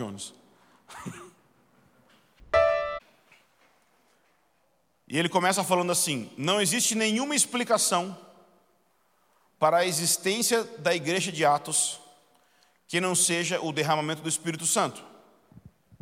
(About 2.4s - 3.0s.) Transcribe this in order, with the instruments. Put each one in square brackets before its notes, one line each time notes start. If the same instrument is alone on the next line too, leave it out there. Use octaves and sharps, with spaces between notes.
[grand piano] D5 E5